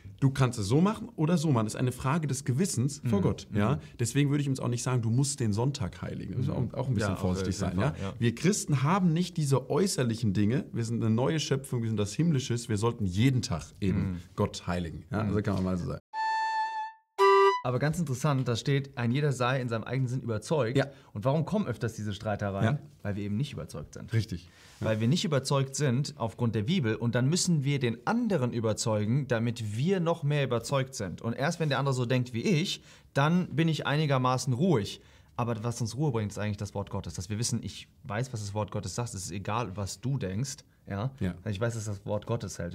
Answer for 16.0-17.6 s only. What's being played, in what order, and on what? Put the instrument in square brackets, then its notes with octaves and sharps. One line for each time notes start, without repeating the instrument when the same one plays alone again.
[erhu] A5
[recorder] G4 [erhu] B5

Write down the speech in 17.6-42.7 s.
Aber ganz interessant, da steht, ein jeder sei in seinem eigenen Sinn überzeugt. Ja. Und warum kommen öfters diese Streitereien? Weil wir eben nicht überzeugt sind. Richtig. Weil wir nicht überzeugt sind aufgrund der Bibel und dann müssen wir den anderen überzeugen, damit wir noch mehr überzeugt sind. Und erst wenn der andere so denkt wie ich, dann bin ich einigermaßen ruhig. Aber was uns Ruhe bringt, ist eigentlich das Wort Gottes. Dass wir wissen, ich weiß, was das Wort Gottes sagt. Es ist egal, was du denkst. Ja? Ja. Ich weiß, dass das Wort Gottes hält.